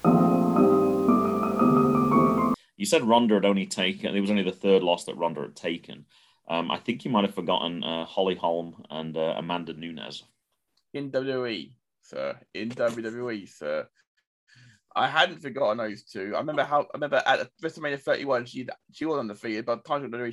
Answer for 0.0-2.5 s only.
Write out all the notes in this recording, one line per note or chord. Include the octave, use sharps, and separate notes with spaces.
A#1 G#2 F3 A3 C4 D#6
G2 D#3 G3 C4 D#6
G2 E3 A3 D6
D#6
D#6
E1 D2 C3 E3 D#6
D#6
D6
F2 C3 E3 A3 C4 C#6
C6